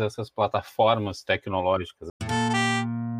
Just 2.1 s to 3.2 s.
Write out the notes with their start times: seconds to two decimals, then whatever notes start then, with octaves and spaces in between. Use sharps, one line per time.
2.21 A2
2.29 A#2 A4
2.49 A4
2.53 G4